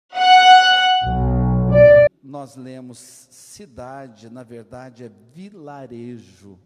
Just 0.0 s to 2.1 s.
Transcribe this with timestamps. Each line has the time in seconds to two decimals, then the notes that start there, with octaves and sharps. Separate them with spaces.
0.17 F#5
1.05 B1
1.72 D5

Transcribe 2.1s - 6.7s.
nós lemos cidade, na verdade é vilarejo,